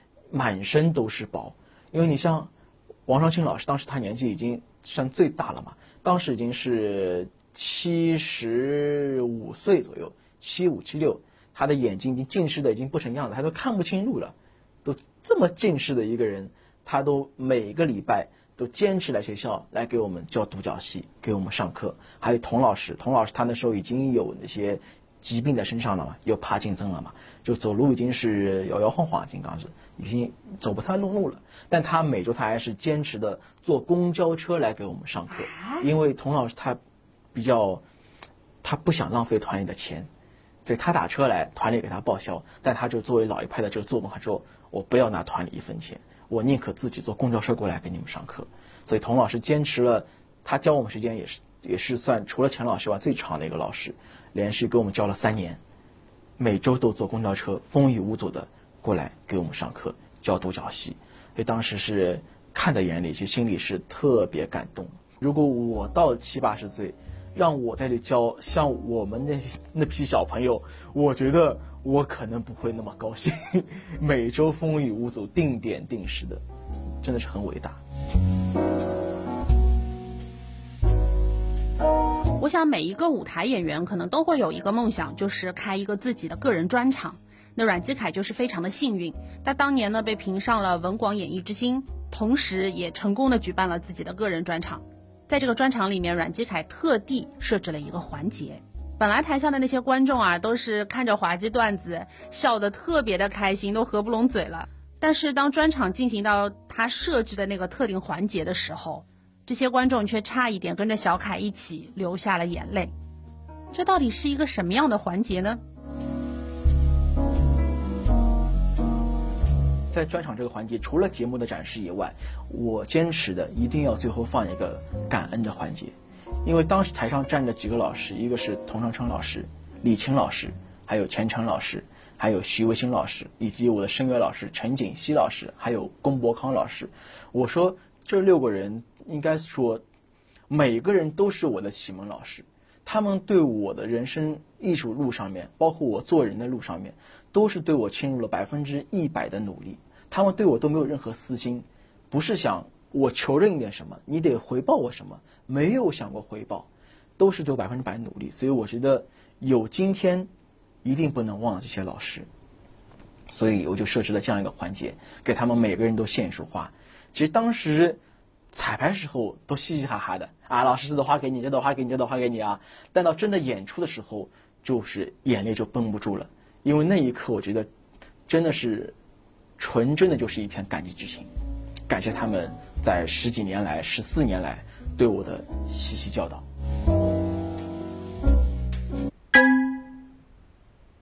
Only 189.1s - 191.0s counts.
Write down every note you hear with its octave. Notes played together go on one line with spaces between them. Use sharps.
C4 G#5 B5 G#6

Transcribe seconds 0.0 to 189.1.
满身都是宝，因为你像王少卿老师，当时他年纪已经算最大了嘛，当时已经是。七十五岁左右，七五七六，他的眼睛已经近视的已经不成样子，他都看不清路了。都这么近视的一个人，他都每个礼拜都坚持来学校来给我们教独角戏，给我们上课。还有童老师，童老师他那时候已经有那些疾病在身上了嘛，有帕金森了嘛，就走路已经是摇摇晃晃，金刚是已经走不太动路了。但他每周他还是坚持的坐公交车来给我们上课，因为童老师他。比较，他不想浪费团里的钱，所以他打车来，团里给他报销。但他就作为老一派的这个作风，他说：“我不要拿团里一分钱，我宁可自己坐公交车过来给你们上课。”所以童老师坚持了，他教我们时间也是也是算除了陈老师外最长的一个老师，连续给我们教了三年，每周都坐公交车风雨无阻的过来给我们上课教独角戏。所以当时是看在眼里，其实心里是特别感动。如果我到七八十岁，让我在这教像我们那那批小朋友，我觉得我可能不会那么高兴。每周风雨无阻、定点定时的，真的是很伟大。我想每一个舞台演员可能都会有一个梦想，就是开一个自己的个人专场。那阮基凯就是非常的幸运，他当年呢被评上了文广演艺之星，同时也成功的举办了自己的个人专场。在这个专场里面，阮基凯特地设置了一个环节。本来台下的那些观众啊，都是看着滑稽段子，笑得特别的开心，都合不拢嘴了。但是当专场进行到他设置的那个特定环节的时候，这些观众却差一点跟着小凯一起流下了眼泪。这到底是一个什么样的环节呢？在专场这个环节，除了节目的展示以外，我坚持的一定要最后放一个感恩的环节，因为当时台上站着几个老师，一个是童长春老师、李青老师，还有钱程老师，还有徐卫星老师，以及我的声乐老师陈景熙老师，还有龚博康老师。我说这六个人应该说，每个人都是我的启蒙老师，他们对我的人生艺术路上面，包括我做人的路上面，都是对我倾入了百分之一百的努力。他们对我都没有任何私心，不是想我求认一点什么，你得回报我什么，没有想过回报，都是对百分之百努力。所以我觉得有今天，一定不能忘了这些老师。所以我就设置了这样一个环节，给他们每个人都献一束花。其实当时彩排时候都嘻嘻哈哈的啊，老师这朵花给你，这朵花给你，这朵花给你啊。但到真的演出的时候，就是眼泪就绷不住了，因为那一刻我觉得真的是。纯真的就是一片感激之情，感谢他们在十几年来、十四年来对我的细细教导。